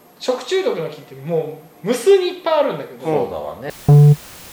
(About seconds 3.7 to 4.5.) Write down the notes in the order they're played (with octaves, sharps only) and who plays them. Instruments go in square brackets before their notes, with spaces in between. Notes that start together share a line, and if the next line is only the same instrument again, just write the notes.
[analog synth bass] D3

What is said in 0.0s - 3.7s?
食中毒の菌ってもう無数にいっぱいあるんだけど、うんそうだわね。